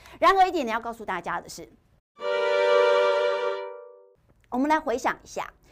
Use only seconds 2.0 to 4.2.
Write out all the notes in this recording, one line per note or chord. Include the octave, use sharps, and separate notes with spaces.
G4 A#4 B4 D5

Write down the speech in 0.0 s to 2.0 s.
然而，一点零要告诉大家的是，